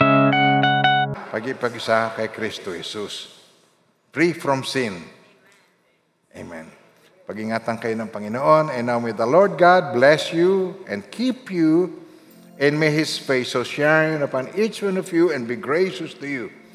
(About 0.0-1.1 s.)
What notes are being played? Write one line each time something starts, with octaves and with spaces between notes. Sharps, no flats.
C#3 G#3 C#4 E5
F#5
F#5
F#5